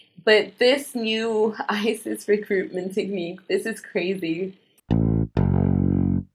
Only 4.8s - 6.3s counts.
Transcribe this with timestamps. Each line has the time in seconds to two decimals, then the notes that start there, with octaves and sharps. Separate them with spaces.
4.91 A1
5.37 F#1